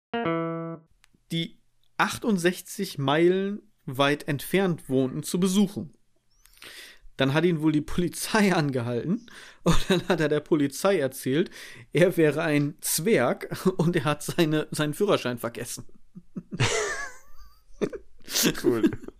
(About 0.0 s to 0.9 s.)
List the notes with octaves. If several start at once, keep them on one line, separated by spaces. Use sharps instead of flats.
A#3
E3